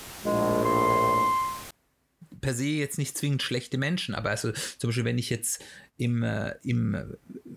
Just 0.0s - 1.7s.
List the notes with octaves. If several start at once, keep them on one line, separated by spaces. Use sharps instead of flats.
A#1 A2 G#3
C6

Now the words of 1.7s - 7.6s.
per se jetzt nicht zwingend schlechte Menschen, aber also zum Beispiel, wenn ich jetzt im, äh, im